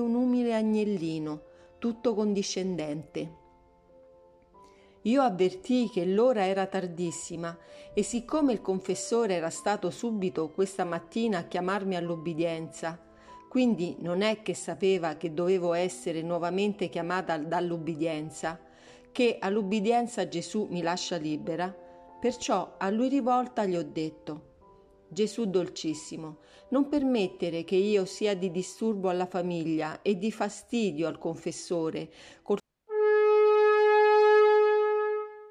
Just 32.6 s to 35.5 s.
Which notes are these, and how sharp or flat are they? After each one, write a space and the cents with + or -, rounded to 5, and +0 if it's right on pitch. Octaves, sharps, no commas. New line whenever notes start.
G#4 +35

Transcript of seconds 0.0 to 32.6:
un umile agnellino, tutto condiscendente. Io avvertii che l'ora era tardissima e siccome il confessore era stato subito questa mattina a chiamarmi all'obbedienza, quindi non è che sapeva che dovevo essere nuovamente chiamata dall'obbedienza, che all'obbedienza Gesù mi lascia libera, perciò a lui rivolta gli ho detto Gesù dolcissimo, non permettere che io sia di disturbo alla famiglia e di fastidio al confessore col